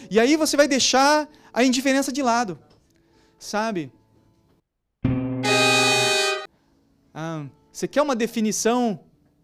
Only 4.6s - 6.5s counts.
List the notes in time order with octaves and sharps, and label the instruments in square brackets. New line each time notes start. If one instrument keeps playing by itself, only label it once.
[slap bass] B2 C4
[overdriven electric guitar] G4 G#4 [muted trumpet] B4 [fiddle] D#5